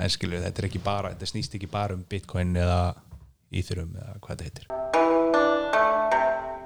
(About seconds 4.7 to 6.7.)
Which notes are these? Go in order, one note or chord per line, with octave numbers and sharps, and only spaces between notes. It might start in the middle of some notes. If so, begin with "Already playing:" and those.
Already playing: C3
E3
D4
A3
C3